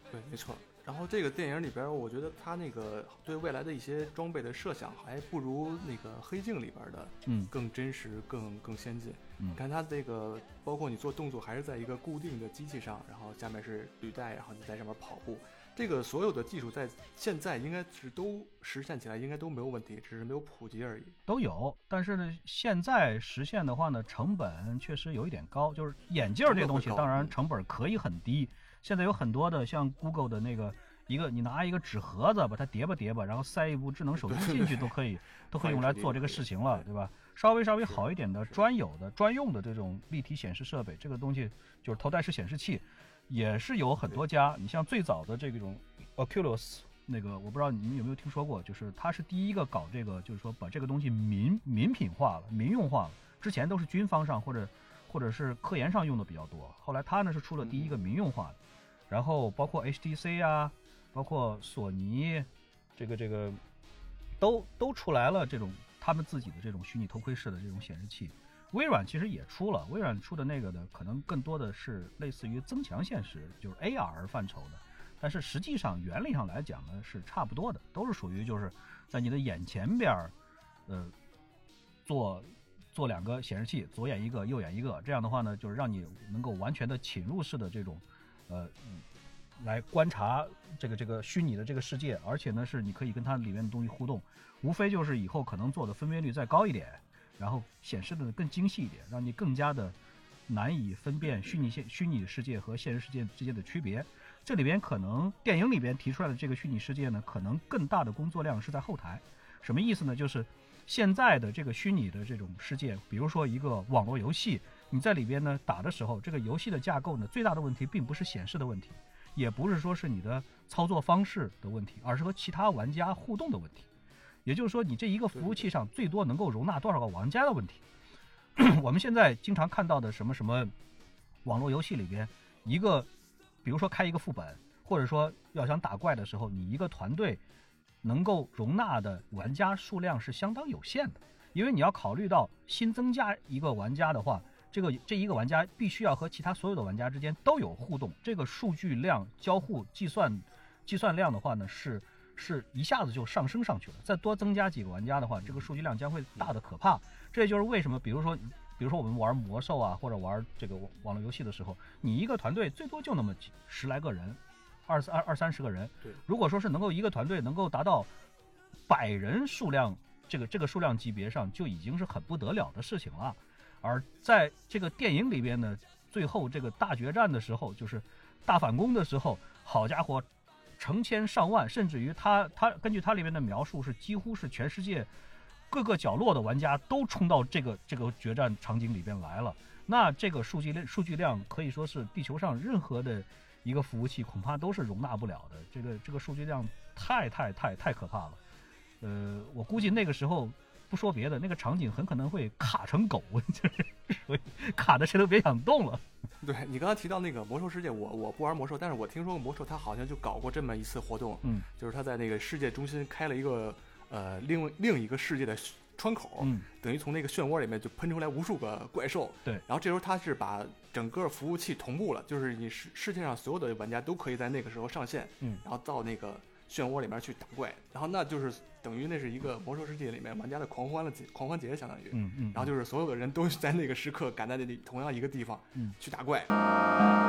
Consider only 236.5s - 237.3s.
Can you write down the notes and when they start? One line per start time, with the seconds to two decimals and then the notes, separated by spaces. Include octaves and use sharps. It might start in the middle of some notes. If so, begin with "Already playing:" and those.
Already playing: F#2 F3 G#3 A#3 D#4 A#4
237.00 G#3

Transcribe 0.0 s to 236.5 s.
对，没错。然后这个电影里边，我觉得他那个对未来的一些装备的设想，还不如那个黑镜里边的嗯更真实、更更先进。嗯你看它这个，包括你做动作还是在一个固定的机器上，然后下面是履带，然后你在上面跑步。这个所有的技术在现在应该是都实现起来，应该都没有问题，只是没有普及而已。都有，但是呢，现在实现的话呢，成本确实有一点高。就是眼镜儿这东西，当然成本可以很低。现在有很多的像 Google 的那个 一个，你拿一个纸盒子把它叠吧叠吧，然后塞一部智能手机进去，都可以都可以用来做这个事情了，对吧？稍微稍微好一点的专有的专用的这种立体显示设备，这个东西就是头戴式显示器，也是有很多家。你像最早的这种 Oculus。那个我不知道你们有没有听说过，就是他是第一个搞这个，就是说把这个东西民民品化了、民用化了。之前都是军方上或者或者是科研上用的比较多，后来他呢是出了第一个民用化的，然后包括 HTC 啊，包括索尼，这个这个都都出来了这种他们自己的这种虚拟头盔式的这种显示器。微软其实也出了，微软出的那个呢可能更多的是类似于增强现实，就是 AR 范畴的。但是实际上原理上来讲呢是差不多的，都是属于就是在你的眼前边儿，呃，做做两个显示器，左眼一个，右眼一个，这样的话呢，就是让你能够完全的侵入式的这种，呃，嗯来观察这个这个虚拟的这个世界，而且呢是你可以跟它里面的东西互动，无非就是以后可能做的分辨率再高一点，然后显示的更精细一点，让你更加的难以分辨虚拟现虚拟世界和现实世界之间的区别。这里边可能电影里边提出来的这个虚拟世界呢，可能更大的工作量是在后台。什么意思呢？就是现在的这个虚拟的这种世界，比如说一个网络游戏，你在里边呢打的时候，这个游戏的架构呢，最大的问题并不是显示的问题，也不是说是你的操作方式的问题，而是和其他玩家互动的问题。也就是说，你这一个服务器上最多能够容纳多少个玩家的问题。我们现在经常看到的什么什么网络游戏里边，一个比如说开一个副本，或者说要想打怪的时候，你一个团队能够容纳的玩家数量是相当有限的，因为你要考虑到新增加一个玩家的话，这个这一个玩家必须要和其他所有的玩家之间都有互动，这个数据量交互计算计算量的话呢是。是一下子就上升上去了，再多增加几个玩家的话，这个数据量将会大的可怕。这也就是为什么，比如说，比如说我们玩魔兽啊，或者玩这个网络游戏的时候，你一个团队最多就那么几十来个人，二二二三十个人。对，如果说是能够一个团队能够达到百人数量，这个这个数量级别上，就已经是很不得了的事情了。而在这个电影里边呢，最后这个大决战的时候，就是大反攻的时候，好家伙！成千上万，甚至于他他根据他里面的描述是几乎是全世界各个角落的玩家都冲到这个这个决战场景里边来了。那这个数据量数据量可以说是地球上任何的一个服务器恐怕都是容纳不了的。这个这个数据量太太太太可怕了。呃，我估计那个时候不说别的，那个场景很可能会卡成狗，就是所以卡的谁都别想动了。对你刚才提到那个魔兽世界，我我不玩魔兽，但是我听说过魔兽，它好像就搞过这么一次活动，嗯，就是它在那个世界中心开了一个呃另另一个世界的窗口，嗯，等于从那个漩涡里面就喷出来无数个怪兽，对，然后这时候它是把整个服务器同步了，就是你世世界上所有的玩家都可以在那个时候上线，嗯，然后到那个漩涡里面去打怪，然后那就是等于那是一个魔兽世界里面玩家的狂欢了节狂欢节，相当于，嗯嗯，然后就是所有的人都在那个时刻赶在那里同样一个地方，嗯，去打怪。